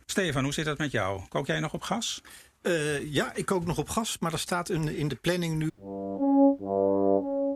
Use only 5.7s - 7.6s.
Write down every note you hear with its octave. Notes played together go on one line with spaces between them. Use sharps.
G2
C#4
G2
C#4